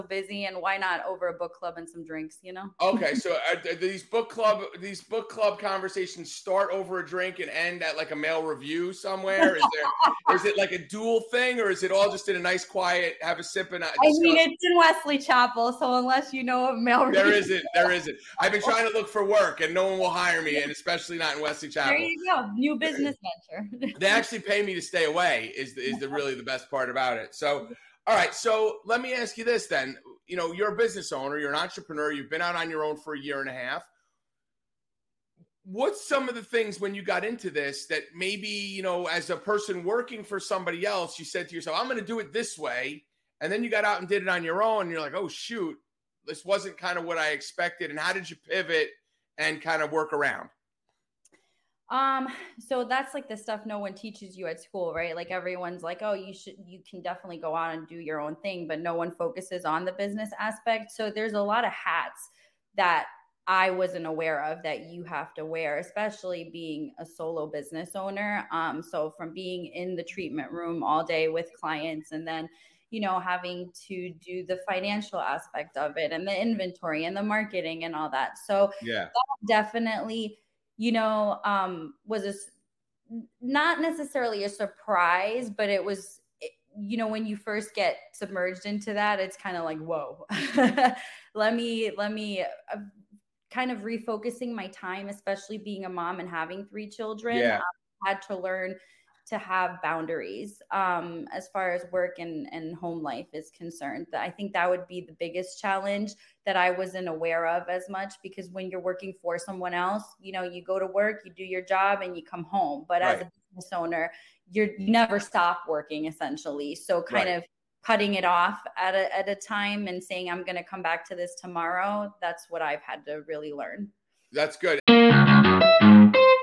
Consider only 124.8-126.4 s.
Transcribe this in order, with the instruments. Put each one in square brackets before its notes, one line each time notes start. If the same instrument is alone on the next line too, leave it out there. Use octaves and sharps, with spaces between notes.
[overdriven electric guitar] A#3
C#2
C#2
F#2
E5
G#2
C5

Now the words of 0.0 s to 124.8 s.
busy, and why not over a book club and some drinks, you know? Okay, so uh, these book club these book club conversations start over a drink and end at like a male revue somewhere? Is there is it like a dual thing, or is it all just in a nice quiet have a sip and? Uh, I mean, it's in Wesley Chapel, so unless you know of male revue, there isn't. There isn't. I've been trying to look for work, and no one will hire me, and especially not in Wesley Chapel. There you go, new uh, business venture. they actually pay me to stay away. Is is the really the best part about it. So, all right. So let me ask you this then. You know, you're a business owner, you're an entrepreneur, you've been out on your own for a year and a half. What's some of the things when you got into this that maybe, you know, as a person working for somebody else, you said to yourself, I'm going to do it this way. And then you got out and did it on your own. And you're like, oh, shoot, this wasn't kind of what I expected. And how did you pivot and kind of work around? Um, so that's like the stuff no one teaches you at school, right? Like everyone's like, oh, you should, you can definitely go out and do your own thing, but no one focuses on the business aspect. So there's a lot of hats that I wasn't aware of that you have to wear, especially being a solo business owner. Um, so from being in the treatment room all day with clients and then, you know, having to do the financial aspect of it and the inventory and the marketing and all that. So yeah, definitely you know, um, was a, not necessarily a surprise, but it was, you know, when you first get submerged into that, it's kind of like, whoa, let me, let me, uh, kind of refocusing my time, especially being a mom and having three children. Yeah. I had to learn to have boundaries um, as far as work and, and home life is concerned. I think that would be the biggest challenge that I wasn't aware of as much because when you're working for someone else, you know, you go to work, you do your job, and you come home. But right. as a business owner, you're you never stop working essentially. So kind right. of cutting it off at a, at a time and saying i'm going to come back to this tomorrow that's what i've had to really learn that's good.